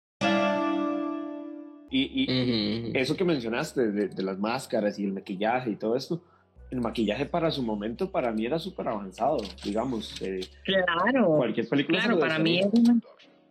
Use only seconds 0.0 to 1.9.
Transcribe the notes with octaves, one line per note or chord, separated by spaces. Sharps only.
D4 E4 F5